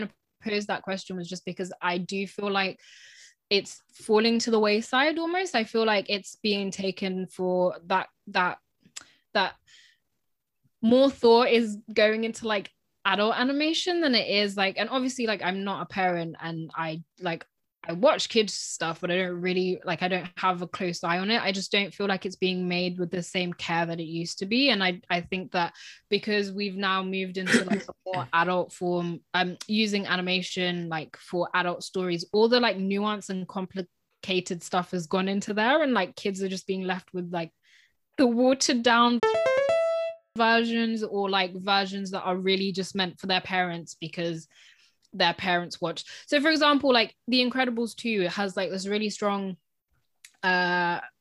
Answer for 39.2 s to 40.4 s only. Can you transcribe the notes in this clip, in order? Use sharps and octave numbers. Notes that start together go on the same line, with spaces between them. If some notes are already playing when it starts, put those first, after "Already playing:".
A4
E5
C5
C#5
E5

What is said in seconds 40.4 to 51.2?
versions or like versions that are really just meant for their parents because their parents watch. So for example, like The Incredibles 2 has like this really strong uh